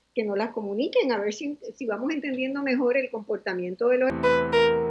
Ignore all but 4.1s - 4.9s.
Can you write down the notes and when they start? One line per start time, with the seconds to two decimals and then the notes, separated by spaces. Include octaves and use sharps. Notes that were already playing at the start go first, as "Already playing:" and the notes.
Already playing: E2 C3 E3 A3 C4
4.23 B4
4.53 A#4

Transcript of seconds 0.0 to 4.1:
que nos las comuniquen a ver si, si vamos entendiendo mejor el comportamiento de los